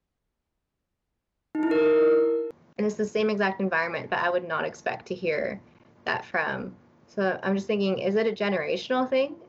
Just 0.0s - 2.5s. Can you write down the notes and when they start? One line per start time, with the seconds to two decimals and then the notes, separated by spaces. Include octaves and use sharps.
1.55 D#4
1.63 E4
1.71 A#4